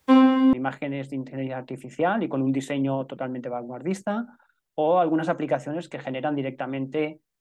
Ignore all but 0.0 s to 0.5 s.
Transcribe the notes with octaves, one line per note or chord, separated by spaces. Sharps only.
C4